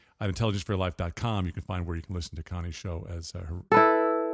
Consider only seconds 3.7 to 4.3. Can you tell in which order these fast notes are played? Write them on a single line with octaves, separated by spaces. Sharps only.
A4 B4 E4